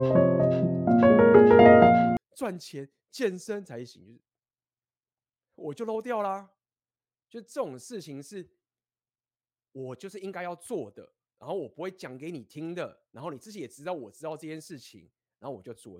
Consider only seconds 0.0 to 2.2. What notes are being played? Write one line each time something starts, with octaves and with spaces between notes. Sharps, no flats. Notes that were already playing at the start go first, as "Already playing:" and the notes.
Already playing: C3 C5
D#5
F3 C#5
C3 D#5
F3
A#2 F5
C#5
G#3
A#4
A#2 G#4
A#4
A#2 F5
D#5
F3 F5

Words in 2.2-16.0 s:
赚钱、健身才行，就是我就漏掉啦。就这种事情是，我就是应该要做的，然后我不会讲给你听的，然后你自己也知道我知道这件事情，然后我就做。